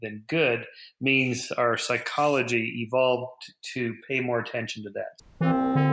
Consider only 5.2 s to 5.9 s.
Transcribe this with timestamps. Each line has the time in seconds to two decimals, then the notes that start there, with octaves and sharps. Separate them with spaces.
5.41 C2 A#2 E3 F3 C4
5.75 D3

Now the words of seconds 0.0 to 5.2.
than good means our psychology evolved to pay more attention to that.